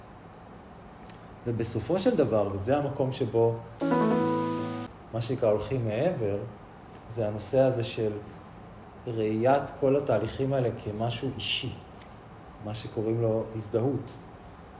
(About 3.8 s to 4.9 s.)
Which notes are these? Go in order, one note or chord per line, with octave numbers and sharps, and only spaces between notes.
E3 C#4
B3
A3
B3
A2
A2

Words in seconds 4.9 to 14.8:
מה שנקרא הולכים מעבר, זה הנושא הזה של ראיית כל התהליכים האלה כמשהו אישי, מה שקוראים לו הזדהות,